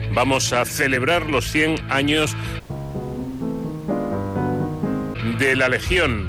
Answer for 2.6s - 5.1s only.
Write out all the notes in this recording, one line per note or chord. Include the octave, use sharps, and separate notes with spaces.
C#2
B2 G#3 B3
C3
E3 A3 C4
D#3
G#3 B3 D4 F4
G2
D3 F#3 B3
D#3
G#3 C4